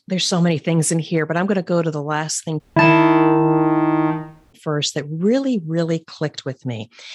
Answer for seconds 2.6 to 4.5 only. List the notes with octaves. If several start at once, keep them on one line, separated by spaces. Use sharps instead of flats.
D#3 E4 A5